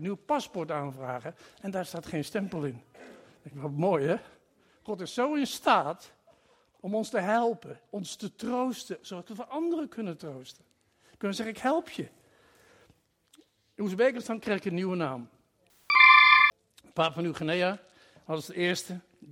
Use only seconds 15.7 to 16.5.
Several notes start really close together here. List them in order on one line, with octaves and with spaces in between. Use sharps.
D6 C6 A6